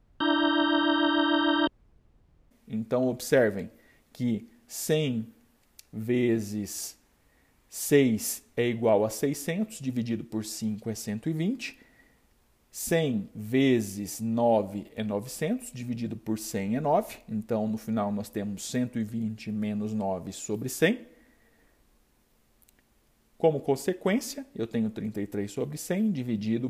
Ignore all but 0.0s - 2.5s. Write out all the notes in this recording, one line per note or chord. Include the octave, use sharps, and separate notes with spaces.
D4 E4 A#5 G6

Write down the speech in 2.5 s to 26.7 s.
Então, observem que 100 vezes 6 é igual a 600, dividido por 5 é 120. 100 vezes 9 é 900, dividido por 100 é 9. Então, no final, nós temos 120 menos 9 sobre 100. Como consequência, eu tenho 33 sobre 100 dividido